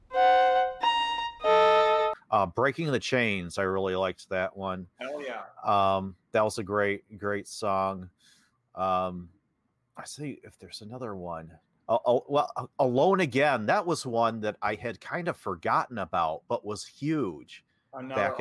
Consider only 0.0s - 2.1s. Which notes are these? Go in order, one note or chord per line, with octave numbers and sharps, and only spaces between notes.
C5 F#5
A#5
A4 D#5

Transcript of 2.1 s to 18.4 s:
Uh, Breaking the Chains, I really liked that one. Hell yeah. Um, that was a great, great song. Um, I see if there's another one. Oh, oh, well, uh, Alone Again. That was one that I had kind of forgotten about, but was huge Another back